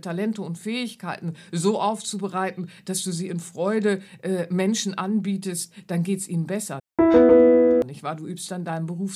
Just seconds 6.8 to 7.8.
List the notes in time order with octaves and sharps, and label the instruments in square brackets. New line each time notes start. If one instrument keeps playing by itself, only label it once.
[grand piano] E4
B3
B3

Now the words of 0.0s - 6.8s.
Talente und Fähigkeiten so aufzubereiten, dass du sie in Freude äh, Menschen anbietest, dann geht's ihnen besser,